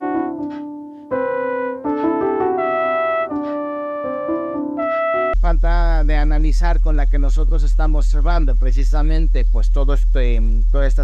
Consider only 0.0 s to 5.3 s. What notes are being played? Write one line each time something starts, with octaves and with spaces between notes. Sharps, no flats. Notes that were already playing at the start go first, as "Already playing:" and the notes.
Already playing: C4 D4 E4 F#4
E4
D4
C4 B4
D4 A4
E4
G4
F#4
E5
D4 D5
C4
E4
D4
E5
F#4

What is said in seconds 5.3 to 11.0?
falta de analizar, con la que nosotros estamos cerrando precisamente pues todo este, toda esta